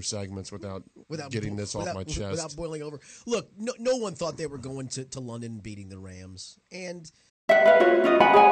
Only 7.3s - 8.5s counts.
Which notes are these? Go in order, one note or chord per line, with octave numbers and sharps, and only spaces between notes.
E5 F#5
B4 F5
F4 F#4 C#5
C#4 F4 D#5
F#5 G#5 B5
G#4 C#5 G#5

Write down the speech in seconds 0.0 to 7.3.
segments without, without getting this off my chest. without boiling over. Look, no, no one thought they were going to, to London and beating the Rams, and